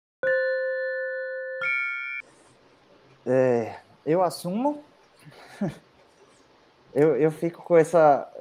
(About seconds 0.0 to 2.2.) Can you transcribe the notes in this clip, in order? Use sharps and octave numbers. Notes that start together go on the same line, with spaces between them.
C5 F#6 A6
F6 C#7 D7